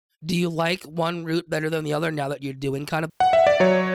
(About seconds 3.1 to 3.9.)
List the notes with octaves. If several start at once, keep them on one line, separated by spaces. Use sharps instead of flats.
F#5
E5
D5
F#3 C#5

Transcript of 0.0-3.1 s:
Do you like one route better than the other now that you're doing kind of